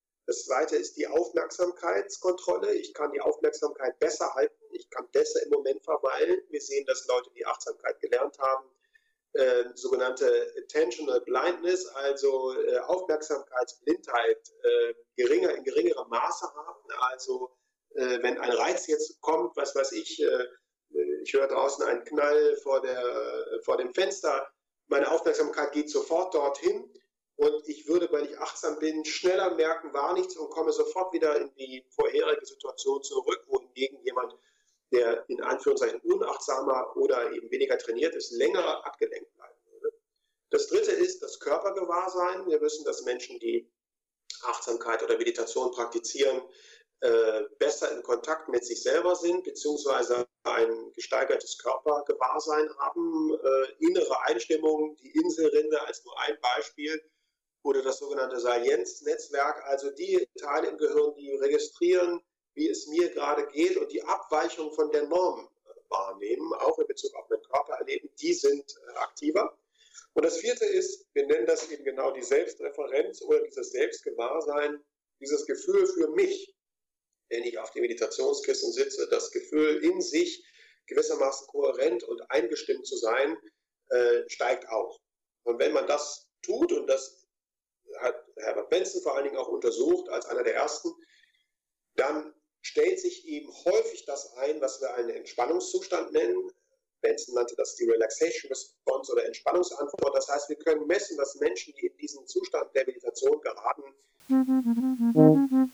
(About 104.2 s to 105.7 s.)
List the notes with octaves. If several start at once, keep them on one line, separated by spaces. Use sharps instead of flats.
C4
C4
A#3
A#3
C4
A#3
D#3 C4
C#4
C4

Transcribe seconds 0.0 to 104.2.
Das zweite ist die Aufmerksamkeitskontrolle. Ich kann die Aufmerksamkeit besser halten. Ich kann besser im Moment verweilen. Wir sehen, dass Leute, die Achtsamkeit gelernt haben, äh, sogenannte Attentional Blindness, also äh, Aufmerksamkeitsblindheit, äh, geringer, in geringerem Maße haben. Also äh, wenn ein Reiz jetzt kommt, was weiß ich, äh, ich höre draußen einen Knall vor, der, vor dem Fenster, meine Aufmerksamkeit geht sofort dorthin und ich würde, weil ich achtsam bin, schneller merken, war nichts und komme sofort wieder in die vorherige Situation zurück, wohingegen jemand, der in Anführungszeichen unachtsamer oder eben weniger trainiert ist, länger abgelenkt bleiben würde. Das dritte ist das Körpergewahrsein. Wir wissen, dass Menschen, die Achtsamkeit oder Meditation praktizieren, äh, besser in Kontakt mit sich selber sind, beziehungsweise ein gesteigertes Körpergewahrsein haben, äh, innere Einstimmung, die Inselrinde als nur ein Beispiel. Oder das sogenannte Salienznetzwerk, also die Teile im Gehirn, die registrieren, wie es mir gerade geht und die Abweichung von der Norm wahrnehmen, auch in Bezug auf mein Körpererleben, die sind äh, aktiver. Und das vierte ist, wir nennen das eben genau die Selbstreferenz oder dieses Selbstgewahrsein, dieses Gefühl für mich, wenn ich auf dem Meditationskissen sitze, das Gefühl in sich gewissermaßen kohärent und eingestimmt zu sein, äh, steigt auch. Und wenn man das tut, und das hat Herbert Benson vor allen Dingen auch untersucht als einer der ersten, dann stellt sich eben häufig das ein, was wir einen Entspannungszustand nennen. Benson nannte das die Relaxation Response oder Entspannungsantwort. Das heißt, wir können messen, dass Menschen, die in diesen Zustand der Meditation geraten,